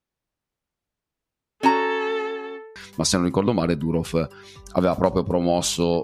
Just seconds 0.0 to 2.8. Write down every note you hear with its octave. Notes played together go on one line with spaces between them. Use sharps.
C#4 F#4 A4 A#5